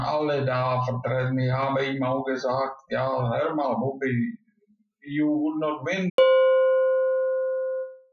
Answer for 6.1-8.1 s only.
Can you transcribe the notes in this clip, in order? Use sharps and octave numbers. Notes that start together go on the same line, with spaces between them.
C5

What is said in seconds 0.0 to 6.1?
alle da vertreten. Ich habe ihm auch gesagt, ja, hör mal, Bobby, you would not win